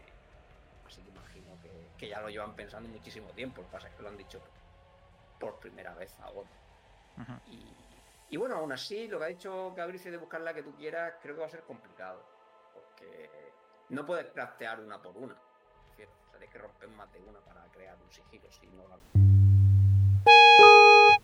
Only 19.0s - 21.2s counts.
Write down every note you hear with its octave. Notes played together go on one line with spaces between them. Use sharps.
G2
A#4 G#5
G#4 A#4 D#6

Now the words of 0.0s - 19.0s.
Así que imagino que, ya lo llevan pensando muchísimo tiempo. Lo que pasa es que lo han dicho por primera vez ahora. y, bueno, aún así, lo que ha dicho Gabriel de buscar la que tú quieras, creo que va a ser complicado. Porque no puedes craftear una por una. Es decir, que romper más de una para crear un sigilo si no lo han